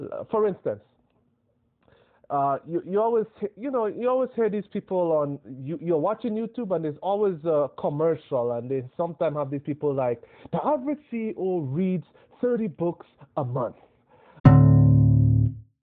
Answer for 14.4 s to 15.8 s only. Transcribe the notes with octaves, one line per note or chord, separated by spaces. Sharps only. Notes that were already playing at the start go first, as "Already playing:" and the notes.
D2 A2 D3 C4